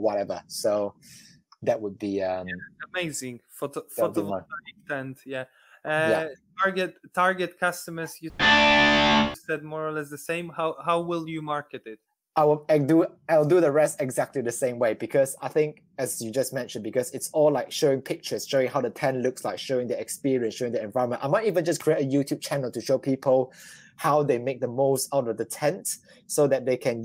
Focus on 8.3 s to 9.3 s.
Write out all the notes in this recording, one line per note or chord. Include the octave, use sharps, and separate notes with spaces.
D2 D4